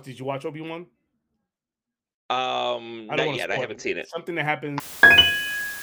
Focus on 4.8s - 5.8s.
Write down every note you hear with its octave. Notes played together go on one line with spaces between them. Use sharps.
G#6
D#7
F#7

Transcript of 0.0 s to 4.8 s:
Did you watch Obi Wan? Um, I not yet. I haven't seen it. Something that happens.